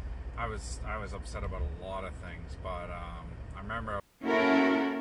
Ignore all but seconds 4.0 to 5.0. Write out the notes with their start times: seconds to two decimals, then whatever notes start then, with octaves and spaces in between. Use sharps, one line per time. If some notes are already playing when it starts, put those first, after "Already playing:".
4.22 A#3 C#4 E4 F#4 A4 A#4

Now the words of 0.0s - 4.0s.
I was I was upset about a lot of things, but um, I remember I